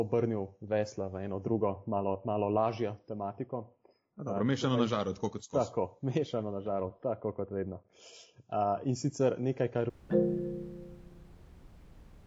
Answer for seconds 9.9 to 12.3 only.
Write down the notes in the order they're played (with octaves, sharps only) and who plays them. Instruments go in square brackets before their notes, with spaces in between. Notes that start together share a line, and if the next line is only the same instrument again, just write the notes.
[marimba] D3 F3 G#3 F4 A#4 C5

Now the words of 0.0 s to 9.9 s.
obrnil vesla v eno drugo, malo, malo lažjo tematiko. Dobro, mešano na žaru, tako kot skozi. Tako, mešano na žaru, tako kot vedno. Uh, in sicer nekaj, kar